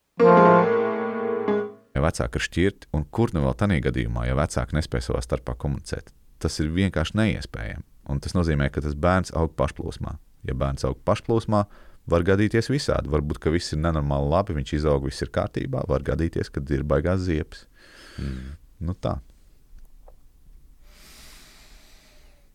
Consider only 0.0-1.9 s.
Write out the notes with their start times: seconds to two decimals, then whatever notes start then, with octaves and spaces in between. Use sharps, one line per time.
0.20 F3 A#3
0.27 A3
0.37 G#3
0.45 A2 A3
1.48 G#3